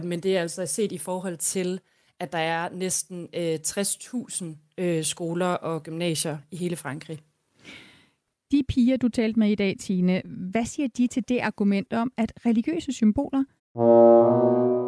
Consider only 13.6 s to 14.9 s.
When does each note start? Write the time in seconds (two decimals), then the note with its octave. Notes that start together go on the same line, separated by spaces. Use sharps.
13.78 A#2
14.22 B2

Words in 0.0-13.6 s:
Men det er altså set i forhold til, at der er næsten øh, 60.000 øh, skoler og gymnasier i hele Frankrig. De piger, du talte med i dag, Tine, hvad siger de til det argument om, at religiøse symboler